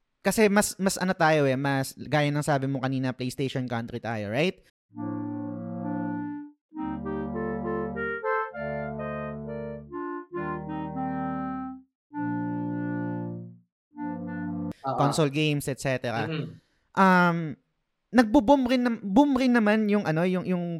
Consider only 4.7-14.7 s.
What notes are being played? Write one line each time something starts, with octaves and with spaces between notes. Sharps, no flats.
A2 F3 A#3 D4
D4
D#2 D3 G3 A#3 C4 D#4
D#4 G4
F4 A4
F4 A4
G4 A#4
A4 C5
D2 D3 A3 D5 F5
C5 D#5
A#4 D5
D4 F4
D#2 D#3 G3 D4 F4
C4 D#4
C4
A#2 F3 A#3 D4
G2 F3 A#3 D4
D4
D4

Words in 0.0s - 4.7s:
kasi mas, mas ano tayo eh, mas, gaya ng sabi mo kanina, PlayStation country tayo, right?